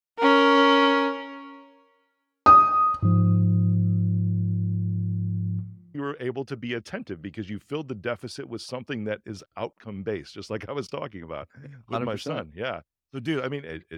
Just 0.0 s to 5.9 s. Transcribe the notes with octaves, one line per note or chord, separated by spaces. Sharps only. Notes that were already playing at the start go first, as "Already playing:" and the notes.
C#4 A#4
D#6
G#2 F3